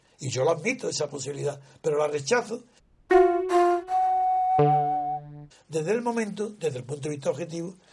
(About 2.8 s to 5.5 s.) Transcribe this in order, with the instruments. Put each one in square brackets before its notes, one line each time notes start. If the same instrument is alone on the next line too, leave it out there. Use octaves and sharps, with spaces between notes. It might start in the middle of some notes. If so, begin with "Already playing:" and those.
[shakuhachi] F4 [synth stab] F#4
[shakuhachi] F4
F#5
[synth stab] D3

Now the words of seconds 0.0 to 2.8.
Y yo lo admito, esa posibilidad, pero la rechazo